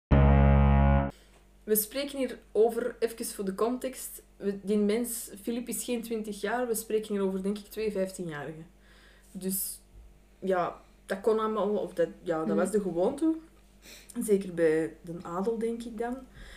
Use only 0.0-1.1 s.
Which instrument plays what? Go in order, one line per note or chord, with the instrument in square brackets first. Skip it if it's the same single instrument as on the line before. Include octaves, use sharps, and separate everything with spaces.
[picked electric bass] C#2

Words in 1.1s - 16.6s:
We spreken hier over, even voor de context, die mens, Filip is geen 20 jaar, we spreken hier over denk ik twee 15-jarigen. Dus ja, dat kon allemaal, of dat, ja, dat was de gewoonte. Zeker bij de adel, denk ik dan.